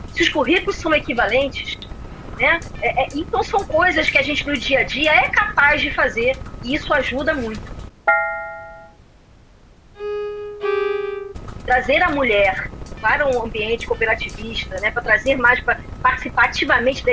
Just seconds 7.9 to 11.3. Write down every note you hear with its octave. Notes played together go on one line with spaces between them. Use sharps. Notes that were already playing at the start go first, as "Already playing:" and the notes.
E5 G#5 F6 A#6 C7
G#4
G4 G#4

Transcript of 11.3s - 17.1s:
Trazer a mulher para um ambiente cooperativista, né, para trazer mais para participar ativamente da